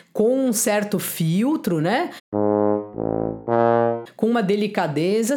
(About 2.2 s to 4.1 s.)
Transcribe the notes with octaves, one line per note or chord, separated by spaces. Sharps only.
G#2
A1
A#2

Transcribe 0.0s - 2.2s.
com um certo filtro, né?